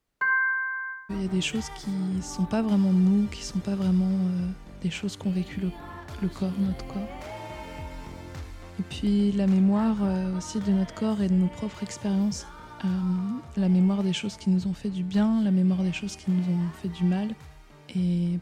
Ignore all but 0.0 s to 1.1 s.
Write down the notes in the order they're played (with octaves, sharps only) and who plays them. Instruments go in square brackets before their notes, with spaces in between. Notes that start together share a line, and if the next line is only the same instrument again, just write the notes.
[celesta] C6 G6 C7